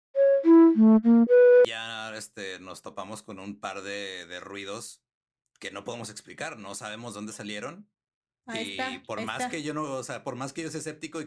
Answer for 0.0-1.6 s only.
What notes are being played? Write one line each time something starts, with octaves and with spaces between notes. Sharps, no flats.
C#5
E4
A3
A#3
B4